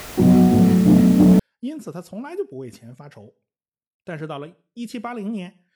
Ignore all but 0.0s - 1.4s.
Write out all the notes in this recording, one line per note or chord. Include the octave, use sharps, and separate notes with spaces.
B2 F#3 B3 F#4
A2 F#3 A3
B2 F#3 A3 D4
F#3 A3 D4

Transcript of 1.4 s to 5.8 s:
因此他从来就不为钱发愁。但是到了一七八零年，